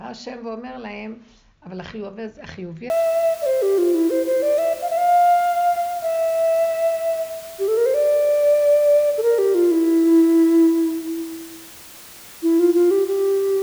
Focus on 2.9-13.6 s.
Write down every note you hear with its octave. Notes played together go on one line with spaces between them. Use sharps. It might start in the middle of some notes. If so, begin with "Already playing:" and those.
Already playing: E5
D5
C5
G4
F4
E4
C5
C5
D5
E5
F5
E5
F5
E5
G4
A4
A#4
C5
D5
A4
A#4
G4
F4
E4
E4
F4
F4
G4
G4